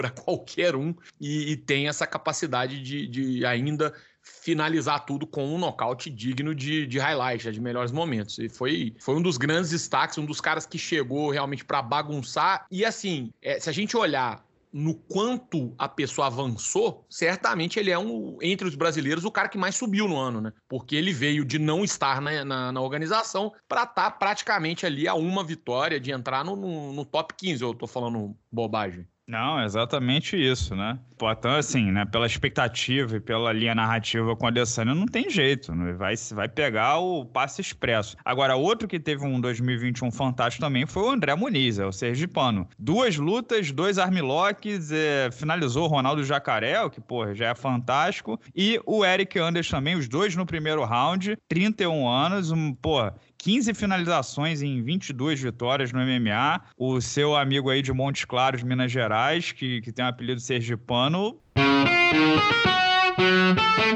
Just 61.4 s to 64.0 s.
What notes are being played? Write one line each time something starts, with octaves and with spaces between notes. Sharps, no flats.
C#3
F4
D#3
G#4
A#4
F#4
F#3
A4
A3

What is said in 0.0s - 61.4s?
a qualquer um, e, e tem essa capacidade de, de, ainda finalizar tudo com um nocaute digno de, de highlight, de melhores momentos. E foi, foi um dos grandes destaques, um dos caras que chegou realmente para bagunçar. E assim, é, se a gente olhar no quanto a pessoa avançou, certamente ele é um, entre os brasileiros, o cara que mais subiu no ano, né? Porque ele veio de não estar na, na, na organização para estar tá praticamente ali a uma vitória de entrar no, no, no top 15. Eu tô falando bobagem. Não, exatamente isso, né? Poitin, assim, né, pela expectativa e pela linha narrativa com a Adesanya, não tem jeito, né? vai, vai pegar o passe expresso. Agora, outro que teve um 2021 fantástico também foi o André Muniz, é o Sergipano. Duas lutas, dois armlocks, é, finalizou o Ronaldo Jacaré, o que, pô, já é fantástico, e o Eric Anders também, os dois no primeiro round, 31 anos, um, pô, 15 finalizações em 22 vitórias no MMA. O seu amigo aí de Montes Claros, Minas Gerais, que, que tem o apelido Sergipano,